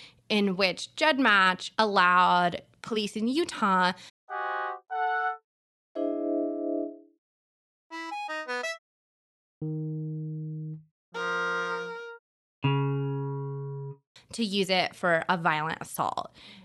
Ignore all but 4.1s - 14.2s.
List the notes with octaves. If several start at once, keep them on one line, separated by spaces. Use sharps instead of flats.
F#4 G4 C5 D#5 F#5 G#5
A4 F#5
D4 E4 G#4 C5 D#5 E5
E4
G#5
D#4
B3
E5
D#3
F3 A#4
C#3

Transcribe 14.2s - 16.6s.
to use it for a violent assault.